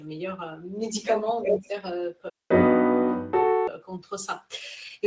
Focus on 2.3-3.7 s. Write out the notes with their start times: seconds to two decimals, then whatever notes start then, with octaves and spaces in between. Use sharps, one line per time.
2.50 G2 F#3 B3 D#4 B4 D#5
3.33 F#4 A4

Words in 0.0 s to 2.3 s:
meilleur euh, médicament euh,